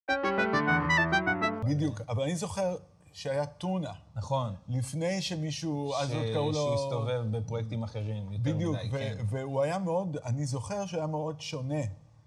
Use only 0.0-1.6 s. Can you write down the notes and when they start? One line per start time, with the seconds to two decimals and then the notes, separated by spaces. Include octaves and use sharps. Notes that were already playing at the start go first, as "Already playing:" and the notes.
0.09 C#4 G5
0.23 G3 C#5
0.38 A3 B4
0.53 D3 D5
0.67 E2 F#5
0.82 E2
0.89 B5
0.98 E4 A5
1.12 F#3 G5
1.27 G2 F#5
1.42 A3 E5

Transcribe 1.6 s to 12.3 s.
בדיוק, אבל אני זוכר שהיה טונה. נכון. לפני שמישהו, אז עוד קראו לו... שהוא הסתובב בפרויקטים אחרים יותר בדיוק, מדי, ו- כן. והוא היה מאוד, אני זוכר שהוא היה מאוד שונה.